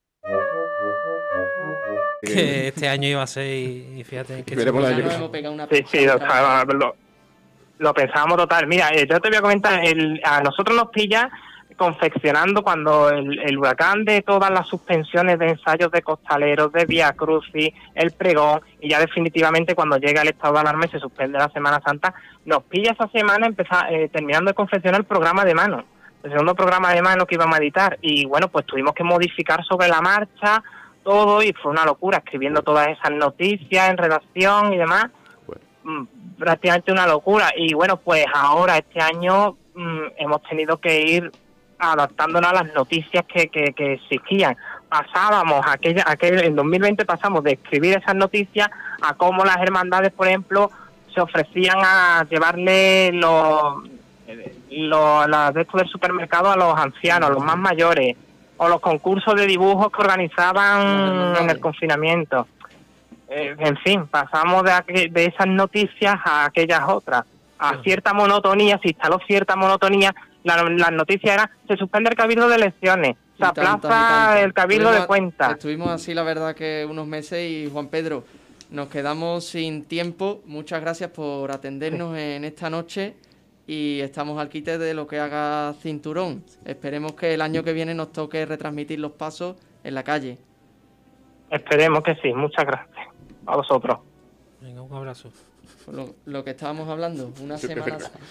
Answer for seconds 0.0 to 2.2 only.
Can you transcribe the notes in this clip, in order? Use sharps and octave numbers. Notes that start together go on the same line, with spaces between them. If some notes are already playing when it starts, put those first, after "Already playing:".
G2 D#5
D5
C#5
E3 D5
G#2
E3
F#2 C#5
D#3 F#3
G#2 D#5
D5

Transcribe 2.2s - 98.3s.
que este año iba a ser y, fíjate que sí, sí, lo, lo, pensábamos total. Mira, eh, yo te voy a comentar, el, a nosotros nos pilla confeccionando cuando el, huracán de todas las suspensiones de ensayos de costaleros, de Vía Crucis, el pregón, y ya definitivamente cuando llega el estado de alarma se suspende la Semana Santa, nos pilla esa semana empezar, eh, terminando de confeccionar el programa de mano, el segundo programa de mano que íbamos a editar, y bueno, pues tuvimos que modificar sobre la marcha todo, y fue una locura, escribiendo todas esas noticias en redacción y demás, prácticamente una locura, y bueno, pues ahora este año mm, hemos tenido que ir adaptándonos a las noticias que, que, que existían. Pasábamos, aquella, aquel, en 2020 pasamos de escribir esas noticias a cómo las hermandades, por ejemplo, se ofrecían a llevarle los, los las de del supermercado a los ancianos, a los más mayores, o los concursos de dibujos que organizaban en el confinamiento. Eh, en fin, pasamos de, de esas noticias a aquellas otras, a cierta monotonía, se instaló cierta monotonía, las noticias eran, se suspende el cabildo de elecciones, se aplaza el cabildo de cuentas. Estuvimos así, la verdad, que unos meses y Juan Pedro, nos quedamos sin tiempo. Muchas gracias por atendernos en esta noche y estamos al quite de lo que haga Cinturón. Esperemos que el año que viene nos toque retransmitir los pasos en la calle. Esperemos que sí, muchas gracias a vosotros. Venga, un abrazo. Lo, lo, que estábamos hablando, una semana.